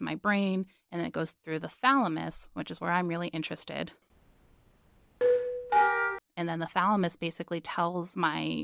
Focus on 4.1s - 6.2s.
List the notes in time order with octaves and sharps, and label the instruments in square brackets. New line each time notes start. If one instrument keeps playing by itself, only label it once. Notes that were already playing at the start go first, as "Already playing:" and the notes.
[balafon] B4
[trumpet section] G4 A#4 [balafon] G#5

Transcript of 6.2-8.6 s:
And then the thalamus basically tells my